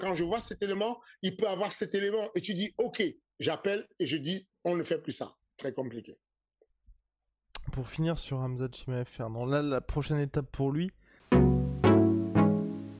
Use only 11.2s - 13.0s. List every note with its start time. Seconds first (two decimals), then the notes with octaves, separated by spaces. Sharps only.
11.32 C#2 C#3 F#3 B3
11.84 G#2 F#3 A3 C#4 E4
12.35 G#2 E3 G#3 C#4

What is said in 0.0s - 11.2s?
Quand je vois cet élément, il peut avoir cet élément. Et tu dis, OK, j'appelle et je dis, on ne fait plus ça. Très compliqué. Pour finir sur Hamza Chimaev Fernand, là, la prochaine étape pour lui,